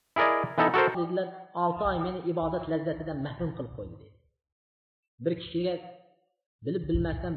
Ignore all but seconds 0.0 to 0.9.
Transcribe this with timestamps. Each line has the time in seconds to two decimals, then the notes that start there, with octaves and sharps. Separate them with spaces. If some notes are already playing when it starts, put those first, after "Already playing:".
0.16 E4 G#4 A#4 D5 D#5
0.58 E3 B3 D#4 A4
0.74 F#4 A4 A#4 C5